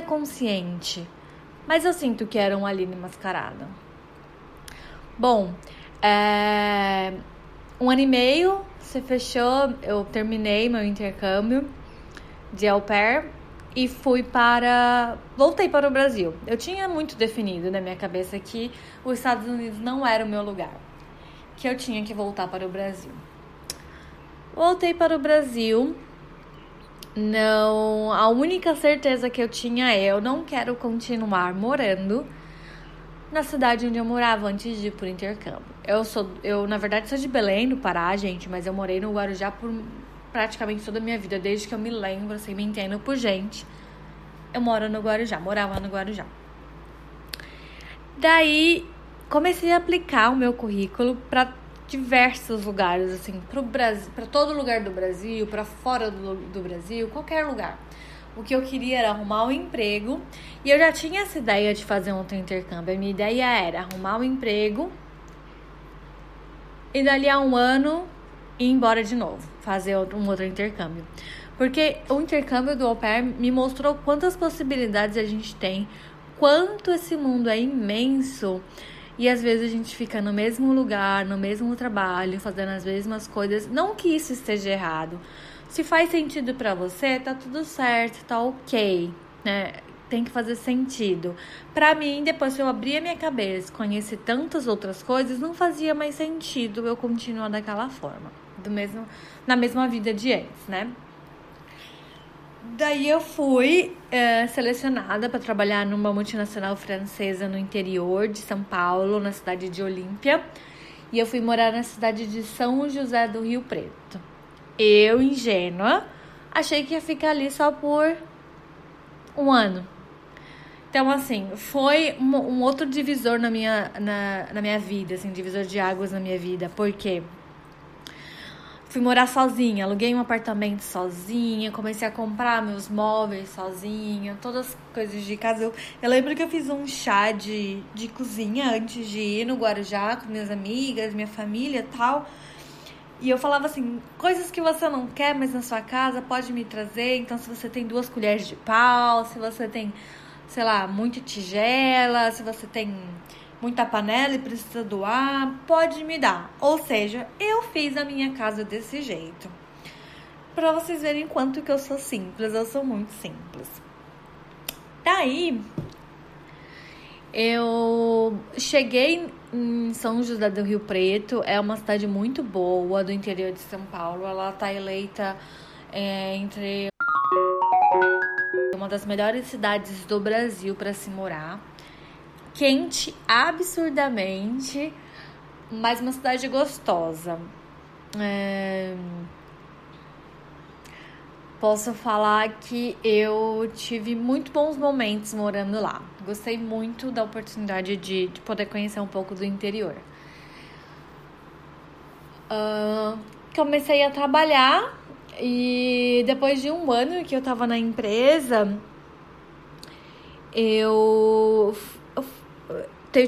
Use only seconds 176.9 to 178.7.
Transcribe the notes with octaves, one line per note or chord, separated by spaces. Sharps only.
F6
D#6
C#6
D#6
F#4 C#5 C#6
A#5
F#5
G#5
F#4 C#5 A#5
F#6
G#6
G#6
F#4 C5